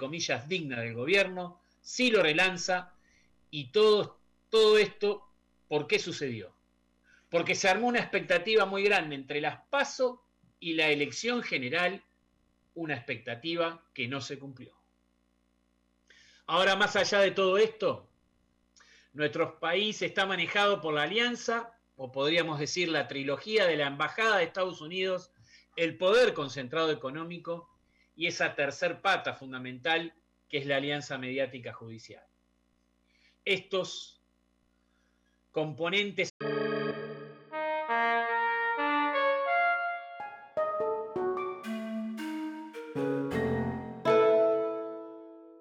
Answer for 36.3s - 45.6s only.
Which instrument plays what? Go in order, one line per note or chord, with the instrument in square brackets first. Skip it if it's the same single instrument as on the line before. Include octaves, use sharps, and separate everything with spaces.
[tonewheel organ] D3 A3 G#4 C#5 D#5 G6
[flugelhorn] D#4
A#3
A#4
D4
C#5
F5
[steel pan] G#5
D#5
A4
F#4
D6
[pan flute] A3
D#4
A#4
[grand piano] C#3 C#4 G#4 [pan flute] B4
[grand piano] F1 A3 A#6 [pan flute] A#3
[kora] E4 A4 B4